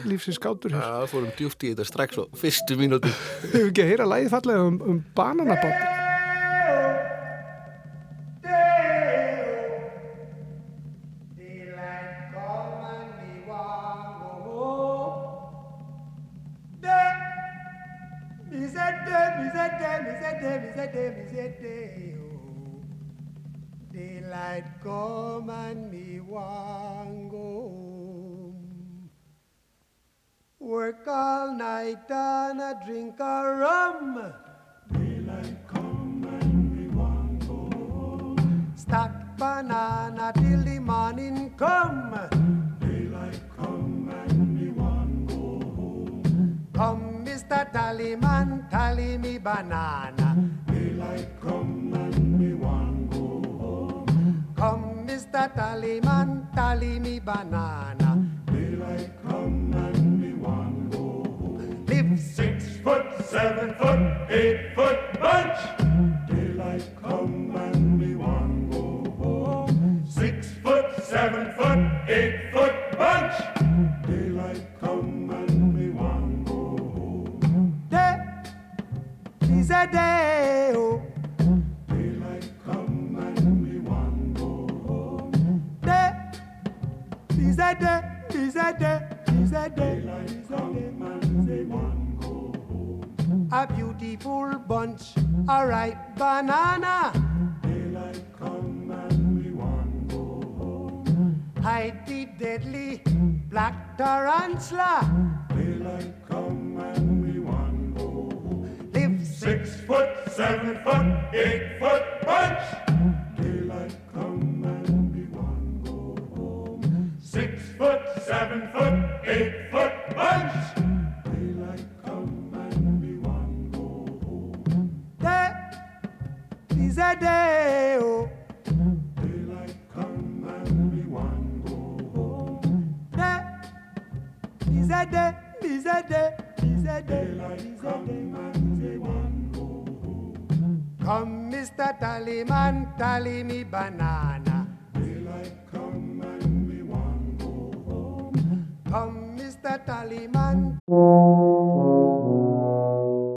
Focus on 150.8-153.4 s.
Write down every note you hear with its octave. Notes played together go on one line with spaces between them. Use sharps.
F3
F3
C#3
B2